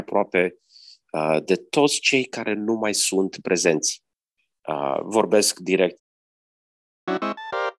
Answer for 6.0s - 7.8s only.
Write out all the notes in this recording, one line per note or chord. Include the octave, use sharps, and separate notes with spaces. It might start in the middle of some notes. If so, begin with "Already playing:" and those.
F#3 C#4 D4 E4 F#4
G#3 C4 E4 D#5 C#6 E6
A5
G4 A#4 C5 D5 F5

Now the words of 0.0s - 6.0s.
aproape uh, de toți cei care nu mai sunt prezenți. Uh, vorbesc direct